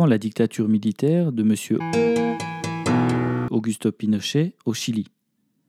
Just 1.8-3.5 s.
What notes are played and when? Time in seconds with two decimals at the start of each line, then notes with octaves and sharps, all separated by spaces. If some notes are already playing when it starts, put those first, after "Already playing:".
Already playing: E3
1.93 A#3
2.16 E3
2.40 E3
2.64 E3
2.86 B1 B2 E3
3.09 E2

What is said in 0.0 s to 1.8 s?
la dictature militaire de M.